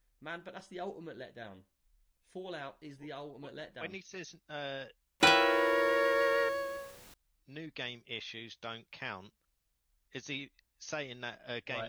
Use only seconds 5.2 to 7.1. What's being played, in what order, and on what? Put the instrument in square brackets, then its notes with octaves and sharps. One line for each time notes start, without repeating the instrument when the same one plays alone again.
[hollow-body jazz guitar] E4 F4 G5 [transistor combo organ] A#4 [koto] B4 E5 [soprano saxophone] C#5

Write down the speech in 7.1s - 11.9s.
new game issues don't count, is he saying that a game Right.